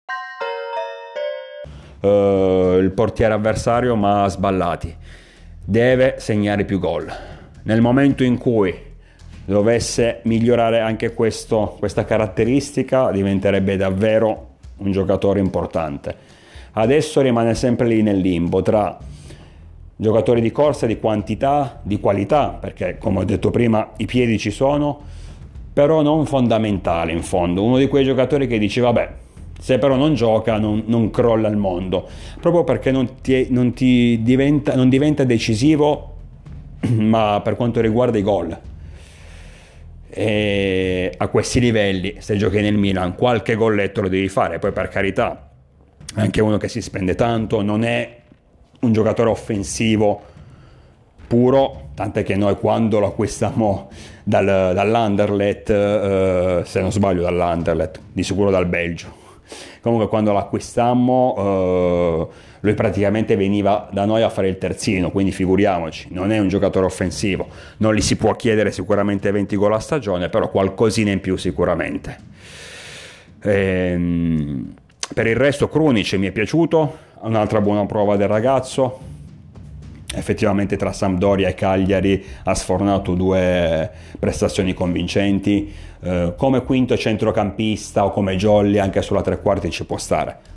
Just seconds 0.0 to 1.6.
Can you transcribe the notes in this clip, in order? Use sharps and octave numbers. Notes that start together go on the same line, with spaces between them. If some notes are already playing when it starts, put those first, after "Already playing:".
F#5 C6 G6 A#6
A#4 C#5 A#5 F6
E5 A#5
C5 D5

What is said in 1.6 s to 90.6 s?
uh, il portiere avversario ma sballati. Deve segnare più gol. Nel momento in cui dovesse migliorare anche questo, questa caratteristica diventerebbe davvero un giocatore importante. Adesso rimane sempre lì nel limbo tra giocatori di corsa, di quantità, di qualità, perché come ho detto prima i piedi ci sono, però non fondamentale in fondo. Uno di quei giocatori che dice vabbè, se però non gioca non, non crolla il mondo, proprio perché non, ti, non, ti diventa, non diventa decisivo, ma per quanto riguarda i gol. E a questi livelli, se giochi nel Milan, qualche golletto lo devi fare, poi per carità, anche uno che si spende tanto, non è un giocatore offensivo puro, tant'è che noi quando lo acquistiamo dal, dall'Underlet, eh, se non sbaglio dall'Underlet, di sicuro dal Belgio, Comunque quando l'acquistammo eh, lui praticamente veniva da noi a fare il terzino, quindi figuriamoci, non è un giocatore offensivo, non gli si può chiedere sicuramente 20 gol a stagione, però qualcosina in più sicuramente. Ehm, per il resto Krunic mi è piaciuto, un'altra buona prova del ragazzo, effettivamente tra Sampdoria e Cagliari ha sfornato due prestazioni convincenti. Eh, come quinto centrocampista o come Jolly anche sulla tre quarti ci può stare.